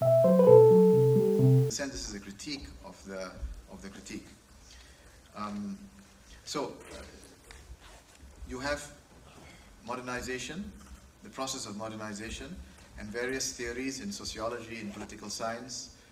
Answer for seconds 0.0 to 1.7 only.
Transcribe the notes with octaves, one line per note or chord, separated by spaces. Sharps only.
B2 E5
F#3 C5
B4
B2 A4
F#3
C3
G3
C3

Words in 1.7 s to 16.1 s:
sense, this is a critique of the, of the critique. Um, so uh, you have modernization, the process of modernization, and various theories in sociology, in political science,